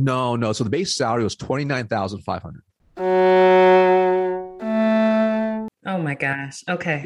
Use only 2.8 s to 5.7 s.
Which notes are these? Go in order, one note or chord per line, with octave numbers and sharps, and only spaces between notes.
F#3
A3